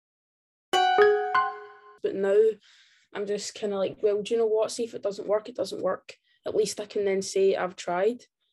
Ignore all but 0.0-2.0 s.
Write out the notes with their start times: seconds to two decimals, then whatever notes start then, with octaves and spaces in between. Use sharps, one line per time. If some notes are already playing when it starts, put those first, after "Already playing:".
0.73 F#4 F#5 G5
0.98 G#4 G#6
1.35 C6 F#6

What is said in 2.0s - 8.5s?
But now I'm just kind of like, well, do you know what? See if it doesn't work, it doesn't work. At least I can then say I've tried.